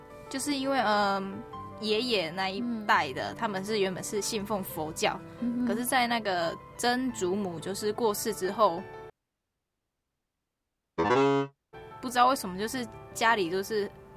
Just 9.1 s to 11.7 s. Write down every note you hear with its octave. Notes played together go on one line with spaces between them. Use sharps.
E2
G#2
B2
C#3